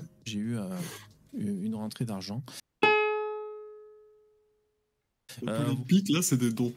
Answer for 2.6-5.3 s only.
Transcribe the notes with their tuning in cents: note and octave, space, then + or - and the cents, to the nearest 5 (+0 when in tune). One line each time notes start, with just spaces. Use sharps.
G#4 +40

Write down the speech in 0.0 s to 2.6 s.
J'ai eu euh, une rentrée d'argent.